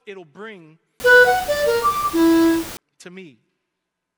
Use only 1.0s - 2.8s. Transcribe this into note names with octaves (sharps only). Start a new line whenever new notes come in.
B4
F#5
D5
A#4
D6
E4